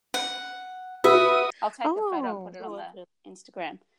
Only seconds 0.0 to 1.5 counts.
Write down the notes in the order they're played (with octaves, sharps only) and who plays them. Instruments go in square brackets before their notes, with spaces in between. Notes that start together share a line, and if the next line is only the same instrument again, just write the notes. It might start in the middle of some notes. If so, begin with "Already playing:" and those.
[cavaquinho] F#5
[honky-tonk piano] F#4 B4 [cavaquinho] E5 [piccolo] D#6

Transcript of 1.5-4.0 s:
I'll take a photo and Oh. put it on the Instagram.